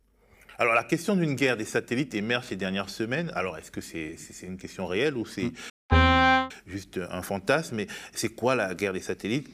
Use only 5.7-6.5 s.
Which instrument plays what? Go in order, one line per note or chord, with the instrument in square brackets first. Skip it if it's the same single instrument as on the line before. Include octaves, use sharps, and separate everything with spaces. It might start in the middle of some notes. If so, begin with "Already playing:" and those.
[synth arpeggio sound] E2 [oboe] C4 [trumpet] G5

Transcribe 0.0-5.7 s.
Alors la question d'une guerre des satellites émerge ces dernières semaines. Alors est-ce que c'est une question réelle ou c'est mm.